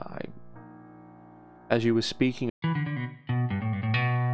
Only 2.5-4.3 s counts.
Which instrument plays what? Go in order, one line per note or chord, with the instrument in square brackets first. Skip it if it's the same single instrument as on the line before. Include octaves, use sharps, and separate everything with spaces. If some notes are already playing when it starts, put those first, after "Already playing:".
[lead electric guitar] E3
D3
D3
B2
B2
G2
A2
G2
A2
B2